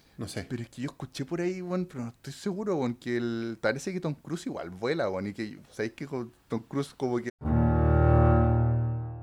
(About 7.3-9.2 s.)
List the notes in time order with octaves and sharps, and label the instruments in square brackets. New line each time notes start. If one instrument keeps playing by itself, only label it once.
[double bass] D#2 A#2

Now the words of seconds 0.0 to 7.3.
No sé. Pero es que yo escuché por ahí, bueno, pero no estoy seguro, bueno, que el, parece que Tom Cruise igual vuela, bueno, y que, ¿sabéis que Tom Cruise como que